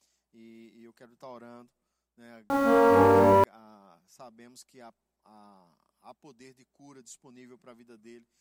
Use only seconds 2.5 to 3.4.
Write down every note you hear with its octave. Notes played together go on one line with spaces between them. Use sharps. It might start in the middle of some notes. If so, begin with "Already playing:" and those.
Already playing: C#4
A#3
G2
G3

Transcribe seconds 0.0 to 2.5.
E, e, eu quero estar orando. Né?